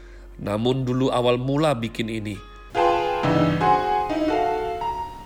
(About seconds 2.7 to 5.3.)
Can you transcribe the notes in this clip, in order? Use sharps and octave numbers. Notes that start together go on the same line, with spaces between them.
F4 G#4 B4 G5 A5 C6
G2 C#3 E3 B3 D#4 E6
F#4 G#4 C5 F#5 G#5 C6
D#4 E4
F#4 A4 F5
A#5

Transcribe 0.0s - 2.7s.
Namun dulu awal mula bikin ini